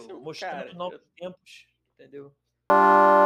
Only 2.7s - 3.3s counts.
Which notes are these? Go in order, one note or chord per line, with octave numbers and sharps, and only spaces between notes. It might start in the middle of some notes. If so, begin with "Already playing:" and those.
Already playing: G3 D4 F4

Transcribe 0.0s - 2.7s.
Seu Mostrando cara, novos eu... tempos. Entendeu?